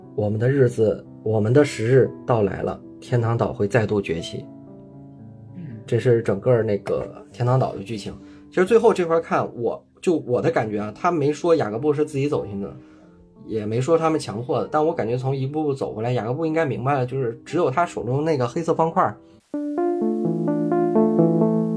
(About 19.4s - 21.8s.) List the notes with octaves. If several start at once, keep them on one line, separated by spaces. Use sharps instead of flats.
D4
F4
A3
E3
D4
F4
A3
E3
A3